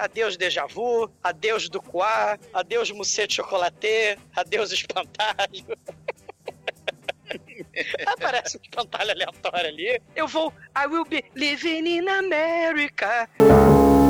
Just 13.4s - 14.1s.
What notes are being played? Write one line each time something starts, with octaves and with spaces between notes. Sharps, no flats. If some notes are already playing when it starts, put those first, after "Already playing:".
Already playing: C#3 G#3 A4
C#2
C#2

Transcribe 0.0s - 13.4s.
Adeus, déjà vu, adeus do adeus, Mousse de Chocolate, adeus, espantalho. Aparece um espantalho aleatório ali. Eu vou. I will be living in America.